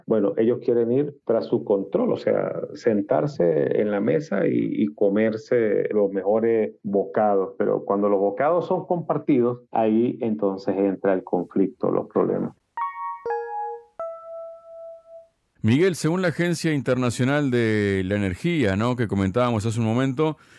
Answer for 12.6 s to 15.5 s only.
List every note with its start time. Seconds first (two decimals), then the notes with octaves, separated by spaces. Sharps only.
12.77 A#5 C#6
13.26 A#4 G#5
14.00 E5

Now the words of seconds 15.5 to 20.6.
Miguel, según la Agencia Internacional de la Energía, ¿no? que comentábamos hace un momento,